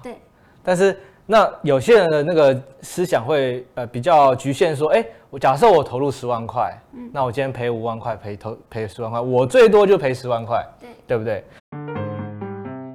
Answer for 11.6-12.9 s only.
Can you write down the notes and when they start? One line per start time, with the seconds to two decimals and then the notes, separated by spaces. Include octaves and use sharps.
11.72 D3
11.88 A#4
11.95 G#2 C5
12.18 G#2
12.41 G3
12.65 C3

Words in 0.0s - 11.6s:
对。但是那有些人的那个思想会呃比较局限，说，哎，我假设我投入十万块，嗯，那我今天赔五万块，赔投赔十万块，我最多就赔十万块，对，对不对？